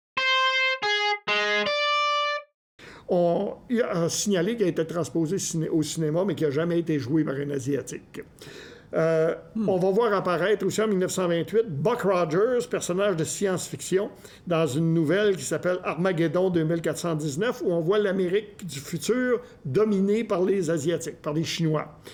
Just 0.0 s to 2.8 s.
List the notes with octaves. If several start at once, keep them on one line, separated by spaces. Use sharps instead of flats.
C5
G#4
G#3
D5